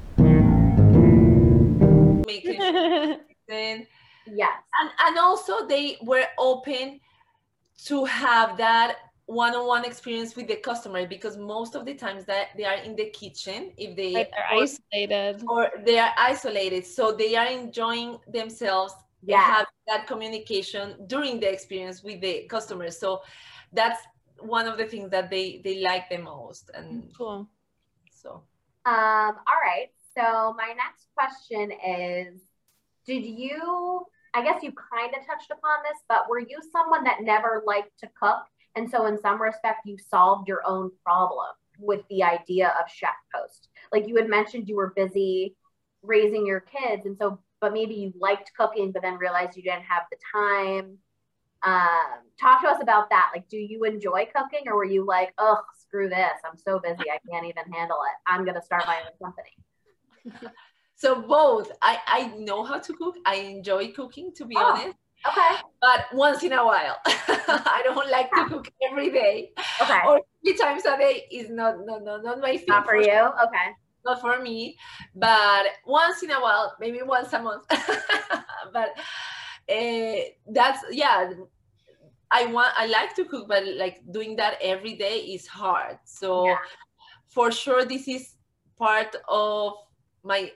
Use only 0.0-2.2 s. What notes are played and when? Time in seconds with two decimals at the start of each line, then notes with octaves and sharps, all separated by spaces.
0.18 B1 E2 D#3
0.39 A1
0.77 G#1 G#2
0.93 F1 D2 A#2 E3
1.81 E1 D#3 G3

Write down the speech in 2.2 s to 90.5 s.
making yes, and and also they were open to have that one-on-one experience with the customer because most of the times that they are in the kitchen if they right, are isolated or they are isolated so they are enjoying themselves yeah. have that communication during the experience with the customers. So that's one of the things that they they like the most and cool. so. Um all right. So my next question is did you i guess you kind of touched upon this but were you someone that never liked to cook? And so in some respect you solved your own problem with the idea of chef post. Like you had mentioned you were busy raising your kids. And so but maybe you liked cooking, but then realized you didn't have the time. Um, talk to us about that. Like, do you enjoy cooking, or were you like, oh, screw this, I'm so busy, I can't even handle it. I'm gonna start my own company. so both. I I know how to cook. I enjoy cooking, to be oh, honest. Okay. But once in a while, I don't like to cook every day. Okay. Or three times a day is not no no not my thing. Not for you. Okay not for me, but once in a while, maybe once a month. but uh, that's yeah. I want I like to cook, but like doing that every day is hard. So yeah. for sure, this is part of my